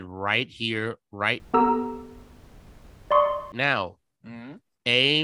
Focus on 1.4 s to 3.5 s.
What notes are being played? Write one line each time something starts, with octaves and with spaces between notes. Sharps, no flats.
B3 G4 A4 A#5 E6
D5 D#5 C6 C#6 D#6